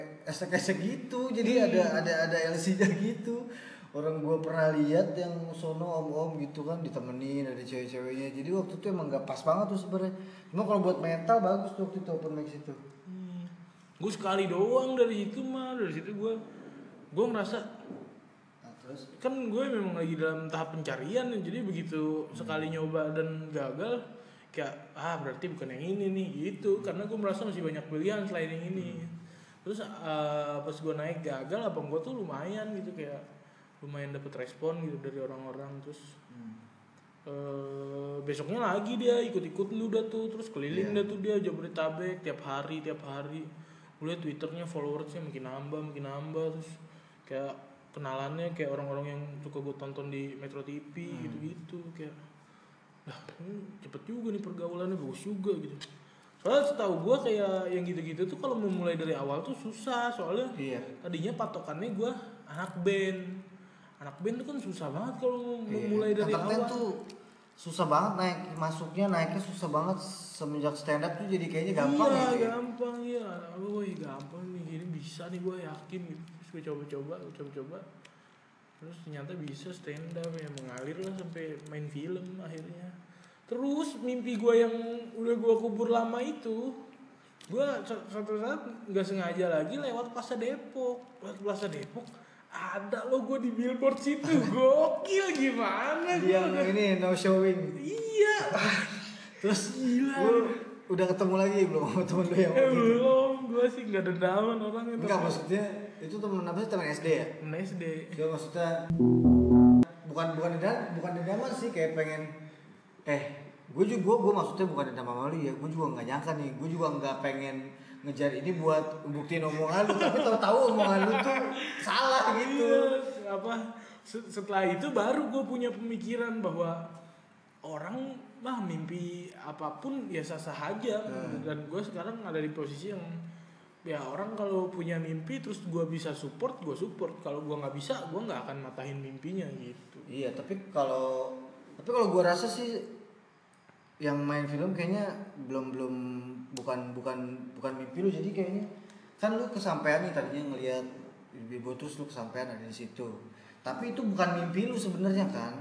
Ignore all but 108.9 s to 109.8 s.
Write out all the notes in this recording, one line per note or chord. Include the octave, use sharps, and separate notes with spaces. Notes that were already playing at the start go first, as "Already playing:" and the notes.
Already playing: E3
B2
E2
B2